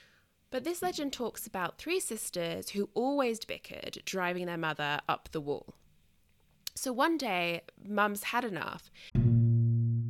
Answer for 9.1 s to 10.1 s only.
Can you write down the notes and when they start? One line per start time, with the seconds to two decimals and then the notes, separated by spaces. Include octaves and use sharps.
9.15 A#2 A#3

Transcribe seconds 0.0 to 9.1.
but this legend talks about three sisters who always bickered, driving their mother up the wall. So one day, Mum's had enough,